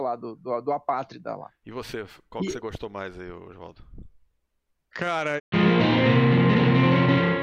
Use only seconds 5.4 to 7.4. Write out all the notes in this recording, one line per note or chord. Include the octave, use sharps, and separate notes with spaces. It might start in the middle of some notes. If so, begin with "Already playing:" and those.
F3 G#3
A#3
A#2 D#4
C4
C3 A#3
F3
G#3
C3 A#3
C4
F3
C#4
F3 C#4